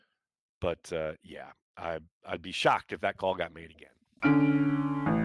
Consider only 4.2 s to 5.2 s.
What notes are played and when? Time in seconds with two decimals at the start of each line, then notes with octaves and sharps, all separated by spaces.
4.22 D3 C#4 F6 D7
5.06 A1